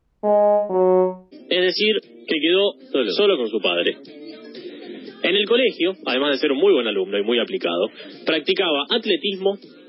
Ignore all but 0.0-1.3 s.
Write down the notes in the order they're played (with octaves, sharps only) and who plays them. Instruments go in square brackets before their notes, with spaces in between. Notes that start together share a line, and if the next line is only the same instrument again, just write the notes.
[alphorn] G#3
F#3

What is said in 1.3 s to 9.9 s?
es decir, que quedó Solo. solo con su padre. En el colegio, además de ser un muy buen alumno y muy aplicado, practicaba atletismo,